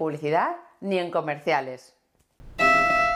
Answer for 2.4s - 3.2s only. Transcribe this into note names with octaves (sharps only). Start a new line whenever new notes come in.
E5 F5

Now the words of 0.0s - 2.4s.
publicidad ni en comerciales.